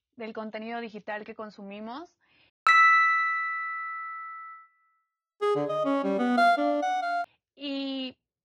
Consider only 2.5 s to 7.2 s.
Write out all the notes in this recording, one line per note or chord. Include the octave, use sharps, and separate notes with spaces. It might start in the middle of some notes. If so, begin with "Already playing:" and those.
E6 B6
G#4
D3
D#5
C#4
G3
B3
F5
D4
F#5
F5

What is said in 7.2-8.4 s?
Y